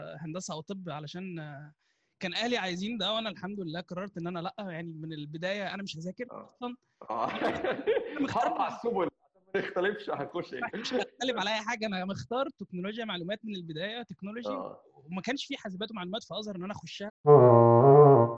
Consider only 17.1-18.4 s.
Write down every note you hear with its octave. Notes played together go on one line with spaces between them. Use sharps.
D3
B2
A#2
C#3
D3
C#3
A#2